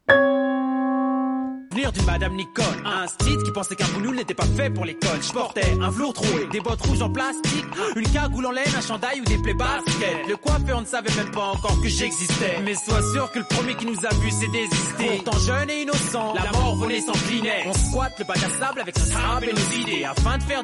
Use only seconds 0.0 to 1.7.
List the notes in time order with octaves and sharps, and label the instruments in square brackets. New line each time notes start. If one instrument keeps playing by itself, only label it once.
[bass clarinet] C4 [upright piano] C#5 G#6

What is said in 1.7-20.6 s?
D'une Madame Nicole, un style qui pensait qu'un boulot n'était pas fait pour l'école. Je portais un velours troué, des bottes rouges en plastique, une cagoule en laine, un chandail ou des plaies baskets. Le coiffeur ne savait même pas encore que j'existais. Mais sois sûr que le premier qui nous a vu c'est désisté. Pourtant jeune et innocent, la mort volait s'inclinait. On squatte le bac à sable avec ce sable et nos idées afin de faire